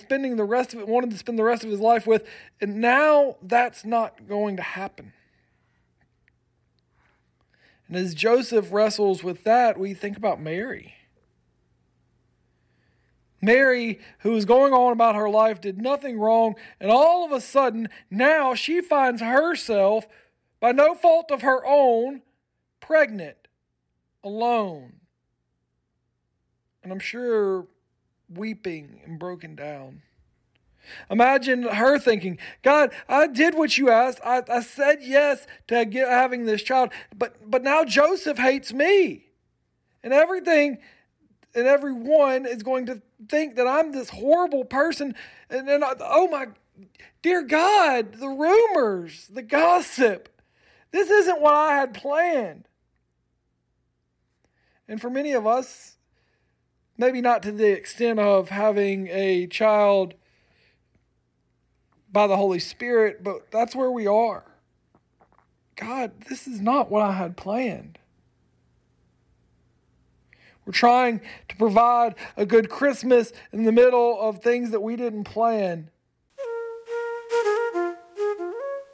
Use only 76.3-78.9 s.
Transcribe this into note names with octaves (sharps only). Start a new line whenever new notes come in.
C#5
A#4
A#4
A#4
G#4
A#4
F4
G#4
F4
A#4
C#5